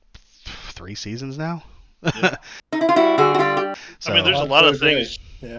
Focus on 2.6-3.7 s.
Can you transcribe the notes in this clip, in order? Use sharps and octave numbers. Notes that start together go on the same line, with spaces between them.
D#4
E4
F4
G3 E4 F#4
D3 F#4 G#4
F#4
G3 F4 G4
G4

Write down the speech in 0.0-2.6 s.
three seasons now. Yeah.